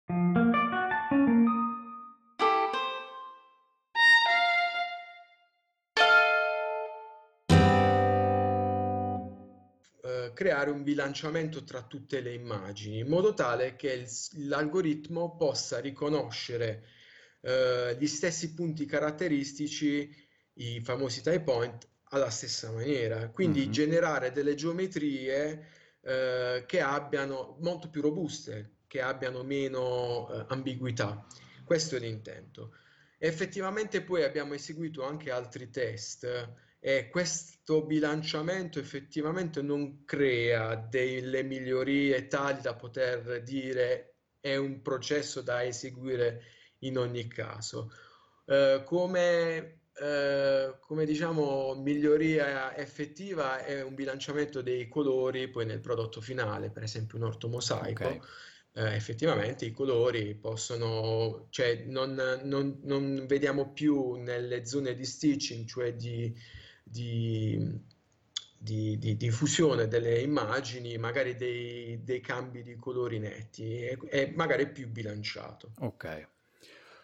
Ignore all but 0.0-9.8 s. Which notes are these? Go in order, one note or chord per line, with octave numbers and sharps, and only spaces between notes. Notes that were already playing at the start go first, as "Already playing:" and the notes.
F3
A#3
D5
F#4
A5
C#4
A#3
D#6
E4 G4 A4
C5
A#5
F5
A4 D#5 F5
G2 B3 C4 D5